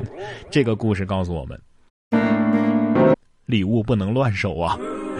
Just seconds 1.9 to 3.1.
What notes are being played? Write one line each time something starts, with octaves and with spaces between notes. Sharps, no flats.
A2 A3 A#3 D4
A#3
C3 D#3 F#3 A3 C4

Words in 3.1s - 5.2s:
礼物不能乱收啊！